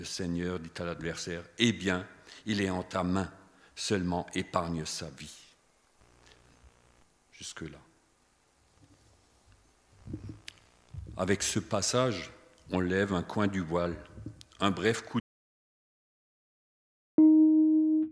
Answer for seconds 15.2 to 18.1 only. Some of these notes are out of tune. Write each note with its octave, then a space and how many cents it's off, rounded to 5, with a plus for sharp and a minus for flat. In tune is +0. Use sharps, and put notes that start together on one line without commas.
D#4 +5